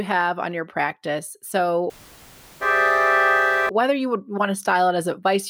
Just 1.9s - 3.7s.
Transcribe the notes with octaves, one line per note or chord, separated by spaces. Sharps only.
G4 G#4 C5 D5 E5 G5